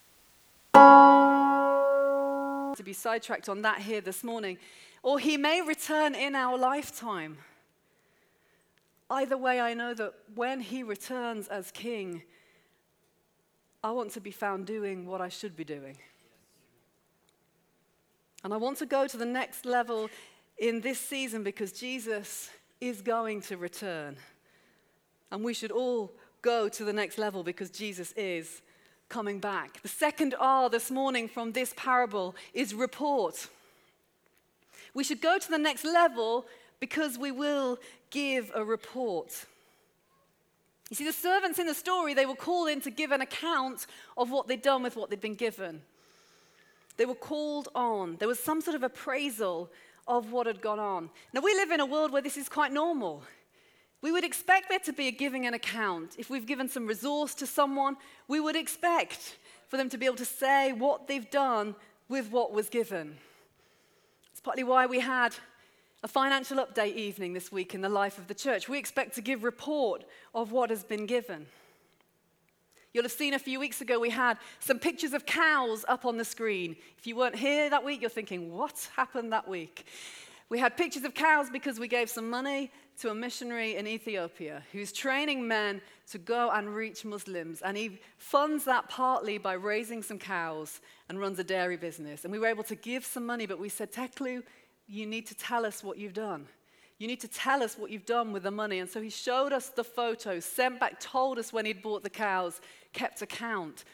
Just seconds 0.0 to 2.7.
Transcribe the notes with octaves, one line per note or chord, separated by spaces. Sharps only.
C#4 B5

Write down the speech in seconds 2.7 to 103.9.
to be sidetracked on that here this morning or he may return in our lifetime. Either way, I know that when he returns as king, I want to be found doing what I should be doing. And I want to go to the next level in this season because Jesus is going to return. And we should all go to the next level because Jesus is coming back. The second R this morning from this parable is report. We should go to the next level because we will give a report. You see, the servants in the story, they were called in to give an account of what they'd done with what they'd been given. They were called on. There was some sort of appraisal of what had gone on. Now, we live in a world where this is quite normal. We would expect there to be a giving an account. If we've given some resource to someone, we would expect for them to be able to say what they've done with what was given. It's partly why we had a financial update evening this week in the life of the church. We expect to give report of what has been given. You'll have seen a few weeks ago we had some pictures of cows up on the screen. If you weren't here that week, you're thinking, what happened that week? We had pictures of cows because we gave some money to a missionary in Ethiopia who's training men to go and reach Muslims. And he funds that partly by raising some cows and runs a dairy business. And we were able to give some money, but we said, Teklu, you need to tell us what you've done. You need to tell us what you've done with the money. And so he showed us the photos, sent back, told us when he'd bought the cows, kept account.